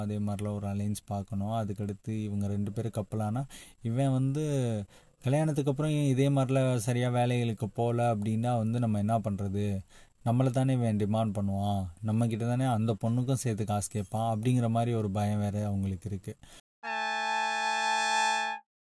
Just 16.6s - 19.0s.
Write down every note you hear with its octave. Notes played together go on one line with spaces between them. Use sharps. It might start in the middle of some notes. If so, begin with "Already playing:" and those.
A3 G#5 A5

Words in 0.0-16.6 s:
அதே மாதிரிலாம் ஒரு அலைன்ஸ் பார்க்கணும். அதுக்கடுத்து இவங்க ரெண்டு பேரும் கப்பலானா இவன் வந்து கல்யாணத்துக்கு அப்புறம் இதே மாதிரிலாம் சரியாக வேலைகளுக்கு போகல அப்படின்னா வந்து நம்ம என்ன பண்ணுறது நம்மளை தானே இவன் டிமாண்ட் பண்ணுவான். நம்மக்கிட்ட தானே அந்த பொண்ணுக்கும் சேர்த்து காசு கேட்பான் அப்படிங்கிற மாதிரி ஒரு பயம் வேறு அவங்களுக்கு இருக்குது